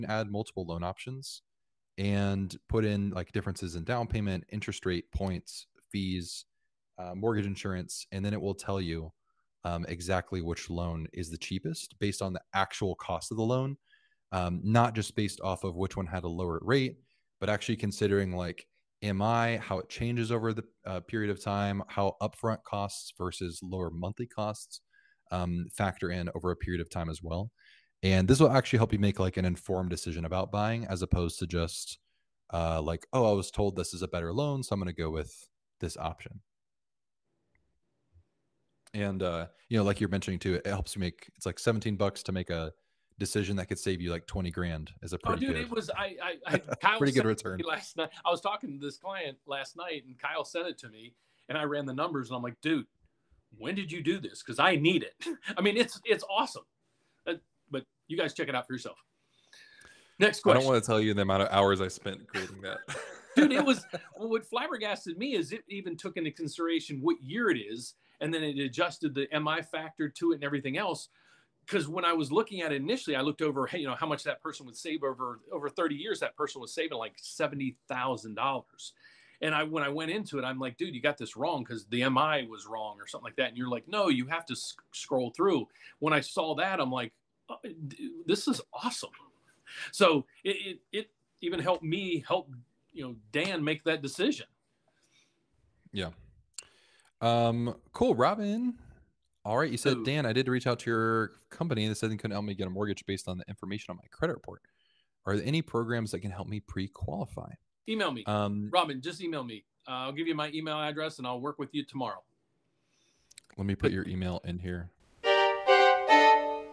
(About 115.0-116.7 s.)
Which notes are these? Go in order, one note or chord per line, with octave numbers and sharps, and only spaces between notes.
G4 A#4 D5
G4 C5 F#5
D4 A4 D#5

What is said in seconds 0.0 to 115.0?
add multiple loan options and put in like differences in down payment, interest rate, points, fees, uh, mortgage insurance, and then it will tell you um, exactly which loan is the cheapest based on the actual cost of the loan um, not just based off of which one had a lower rate, but actually considering like MI, how it changes over the uh, period of time, how upfront costs versus lower monthly costs um, factor in over a period of time as well. and this will actually help you make like an informed decision about buying as opposed to just uh, like oh i was told this is a better loan so i'm going to go with this option and uh, you know like you're mentioning too it helps you make it's like 17 bucks to make a decision that could save you like 20 grand is a Oh, pretty dude, good it was I. I, I Kyle pretty good sent it to return Last night, I was talking to this client last night, and Kyle sent it to me, and I ran the numbers, and I'm like, dude, when did you do this? Because I need it. I mean, it's it's awesome. Uh, but you guys check it out for yourself. Next question. i don't want to tell you the amount of hours i spent creating that dude it was well, what flabbergasted me is it even took into consideration what year it is and then it adjusted the mi factor to it and everything else because when i was looking at it initially i looked over you know how much that person would save over over 30 years that person was saving like $70000 and i when i went into it i'm like dude you got this wrong because the mi was wrong or something like that and you're like no you have to sc- scroll through when i saw that i'm like oh, this is awesome so it, it, it even helped me help you know Dan make that decision. Yeah. Um, cool. Robin. All right. You said, So- Dan, I did reach out to your company. And they said they couldn't help me get a mortgage based on the information on my credit report. Are there any programs that can help me pre qualify? Email me, Um, Robin. Just email me. Uh, I'll give you my email address and I'll work with you tomorrow. let me put your email in here.